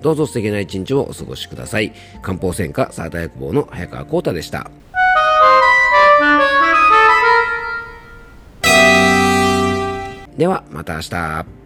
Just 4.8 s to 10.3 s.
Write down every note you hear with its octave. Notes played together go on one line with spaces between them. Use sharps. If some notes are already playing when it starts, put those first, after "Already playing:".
F#5
D#5
C5
B5
D5
D4
C#5
E4
D#6
A4
B5
A#4
F#2 B3 G4 E5 D#6 B6